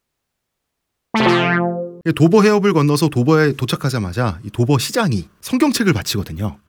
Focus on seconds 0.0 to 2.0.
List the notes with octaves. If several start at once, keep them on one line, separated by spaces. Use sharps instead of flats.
A3
C3
F3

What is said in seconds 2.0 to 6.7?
도버 해협을 건너서 도버에 도착하자마자 이 도버 시장이 성경책을 바치거든요.